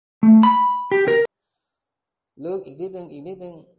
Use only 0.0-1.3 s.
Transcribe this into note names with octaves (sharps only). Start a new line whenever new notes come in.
A3
B5
G4
A#4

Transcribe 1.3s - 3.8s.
ลึกอีกนิดหนึ่งอีกนิดหนึ่ง